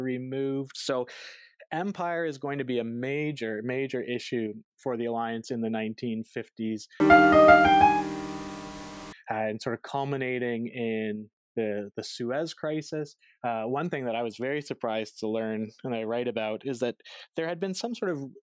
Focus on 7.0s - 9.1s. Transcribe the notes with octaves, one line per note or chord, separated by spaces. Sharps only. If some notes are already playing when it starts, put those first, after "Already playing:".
Already playing: D#3 G3 D4
F5
D#5
F5
G5
G#5